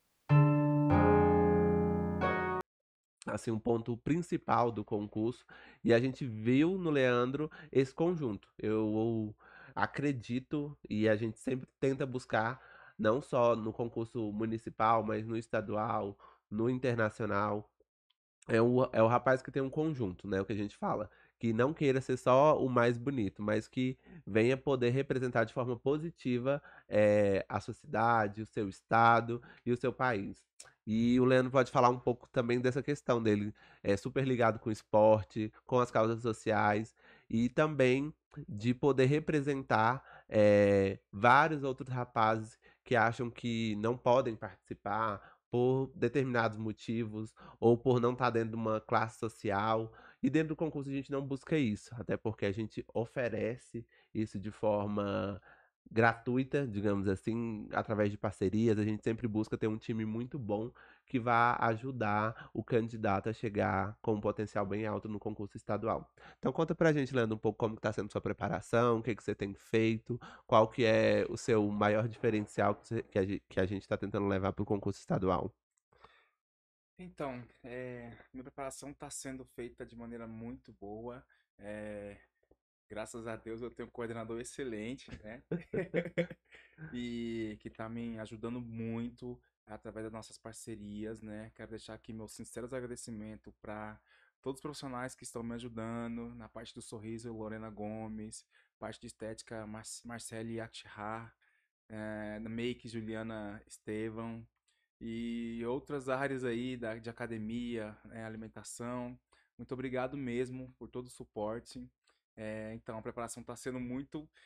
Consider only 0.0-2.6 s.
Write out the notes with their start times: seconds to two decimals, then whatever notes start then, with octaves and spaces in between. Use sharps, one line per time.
0.29 D3 A4
0.90 F2 G#3
2.21 F#4 A#4 C#5 D#5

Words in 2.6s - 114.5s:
assim um ponto principal do concurso e a gente viu no Leandro esse conjunto. Eu acredito e a gente sempre tenta buscar não só no concurso municipal, mas no estadual, no internacional, é o, é o rapaz que tem um conjunto, né? O que a gente fala. Que não queira ser só o mais bonito, mas que venha poder representar de forma positiva é, a sua cidade, o seu estado e o seu país. E o Leandro pode falar um pouco também dessa questão dele, é super ligado com o esporte, com as causas sociais e também de poder representar é, vários outros rapazes que acham que não podem participar por determinados motivos ou por não estar tá dentro de uma classe social. E dentro do concurso a gente não busca isso, até porque a gente oferece isso de forma gratuita, digamos assim, através de parcerias. A gente sempre busca ter um time muito bom que vá ajudar o candidato a chegar com um potencial bem alto no concurso estadual. Então conta pra gente, Leandro, um pouco como está sendo sua preparação, o que, que você tem feito, qual que é o seu maior diferencial que, a gente está tentando levar para o concurso estadual. Então, é, minha preparação está sendo feita de maneira muito boa. É, graças a Deus eu tenho um coordenador excelente, né? e que está me ajudando muito através das nossas parcerias, né? Quero deixar aqui meus sinceros agradecimentos para todos os profissionais que estão me ajudando na parte do sorriso, Lorena Gomes, parte de estética, Mar Marcele Akhar, é, na make, Juliana Estevam, e outras áreas aí da, de academia, né, alimentação. Muito obrigado mesmo por todo o suporte. É, então, a preparação está sendo muito